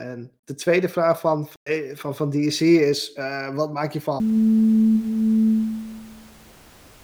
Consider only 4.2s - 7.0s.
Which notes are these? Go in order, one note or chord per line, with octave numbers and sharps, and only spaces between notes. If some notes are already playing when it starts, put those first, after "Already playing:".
Already playing: A3
A3